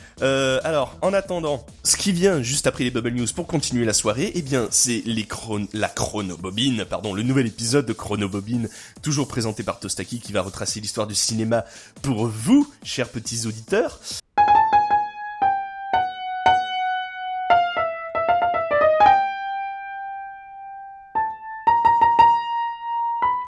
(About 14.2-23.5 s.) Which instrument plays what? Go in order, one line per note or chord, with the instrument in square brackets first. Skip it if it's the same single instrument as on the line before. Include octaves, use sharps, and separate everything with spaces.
[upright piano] G#5
G#5
A5
G#5
G#5
G5
F#5
F#5
F5
E5
E5
F5
F5
E5
D5
D#5
G#5
G5
A5
A#5
A#5
A#5
A#5
B5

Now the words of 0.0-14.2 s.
Euh, alors, en attendant, ce qui vient juste après les Bubble News pour continuer la soirée, eh bien, c'est la chronobobine, pardon, le nouvel épisode de Chronobobine, toujours présenté par Tostaki, qui va retracer l'histoire du cinéma pour vous, chers petits auditeurs.